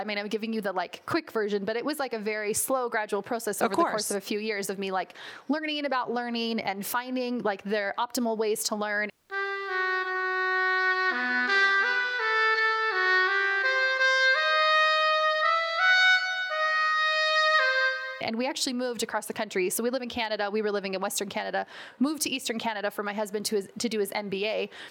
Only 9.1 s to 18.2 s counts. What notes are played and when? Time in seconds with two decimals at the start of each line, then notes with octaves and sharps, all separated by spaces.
9.32 G4
9.69 F#4
10.04 F#4
11.12 B3
11.48 G4
11.84 B4
12.20 A4
12.56 A4
12.92 F#4
13.28 G4
13.64 C5
14.00 C5
14.35 D#5
15.43 E5
15.79 F#5
16.51 D#5
17.59 C5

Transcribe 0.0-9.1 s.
I mean, I'm giving you the like quick version, but it was like a very slow, gradual process over the course. course of a few years of me like learning about learning and finding like their optimal ways to learn.